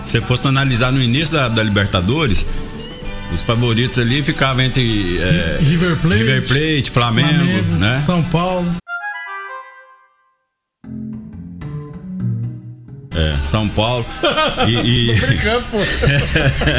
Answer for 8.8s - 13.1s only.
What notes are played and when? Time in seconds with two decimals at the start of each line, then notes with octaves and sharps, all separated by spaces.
8.88 F5
9.02 G#5
9.14 B5
9.27 G4
9.49 C5
10.84 F1
11.13 E2
11.33 F2
11.61 D3
11.93 F#3
12.20 A#2
12.43 D#4
12.88 C#3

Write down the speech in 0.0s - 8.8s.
Se fosse analisar no início da, da Libertadores, os favoritos ali ficavam entre é, River Plate, River Plate Flamengo, Flamengo, né? São Paulo.